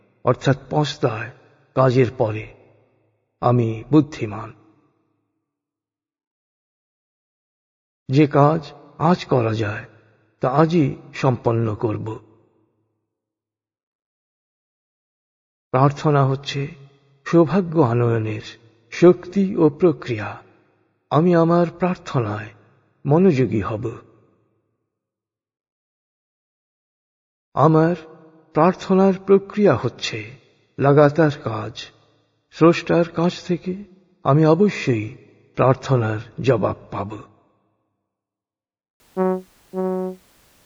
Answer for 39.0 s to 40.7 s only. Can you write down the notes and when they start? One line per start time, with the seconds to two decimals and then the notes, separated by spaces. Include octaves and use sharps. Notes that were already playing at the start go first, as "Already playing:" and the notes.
39.17 F#3
39.74 F#3